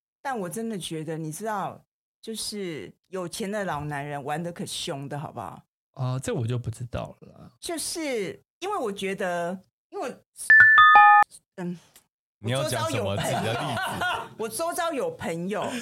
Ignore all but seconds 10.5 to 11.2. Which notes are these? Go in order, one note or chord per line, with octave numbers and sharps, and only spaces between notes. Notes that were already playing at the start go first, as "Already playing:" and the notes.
Already playing: A6
F#6
D#6
G#5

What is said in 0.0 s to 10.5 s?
但我真的觉得，你知道，就是有钱的老男人玩的可凶的，好不好？啊、呃，这我就不知道了。就是。因为我觉得，因为